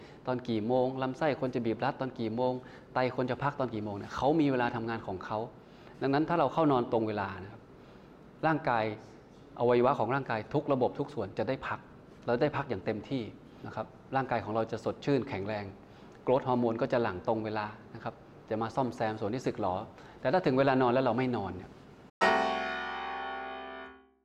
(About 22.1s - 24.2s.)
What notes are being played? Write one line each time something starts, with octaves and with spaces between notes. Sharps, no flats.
C2 A3 F#4 A#5 E6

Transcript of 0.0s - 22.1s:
ตอนกี่โมงลำไส้คนจะบีบรัดตอนกี่โมงไตคนจะพักตอนกี่โมงเนี่ยเขามีเวลาทำงานของเขาดังนั้นถ้าเราเข้านอนตรงเวลานะครับร่างกายอวัยวะของร่างกายทุกระบบทุกส่วนจะได้พักเราได้พักอย่างเต็มที่นะครับร่างกายของเราจะสดชื่นแข็งแรงโกรทฮอร์โมนก็จะหลั่งตรงเวลานะครับจะมาซ่อมแซมส่วนที่สึกหรอแต่ถ้าถึงเวลานอนแล้วเราไม่นอนเนี่ย